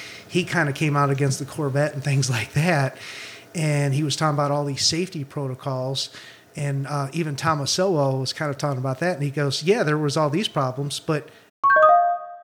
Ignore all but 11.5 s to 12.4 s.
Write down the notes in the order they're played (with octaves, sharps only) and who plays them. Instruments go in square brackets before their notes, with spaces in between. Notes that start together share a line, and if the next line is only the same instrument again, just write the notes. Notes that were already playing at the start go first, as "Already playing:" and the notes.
[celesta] C#6
G6
D#5
D#6
F5